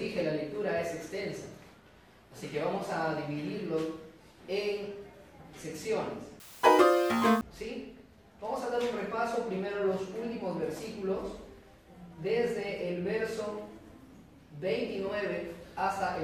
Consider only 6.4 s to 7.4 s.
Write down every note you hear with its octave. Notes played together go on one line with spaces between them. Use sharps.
D#4 F#4 A#4 B4 G#5 B5
F4 C5 D5 D#6
A#1
A3 A#3 C6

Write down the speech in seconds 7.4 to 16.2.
¿sí? Vamos a dar un repaso primero los últimos versículos, desde el verso 29 hasta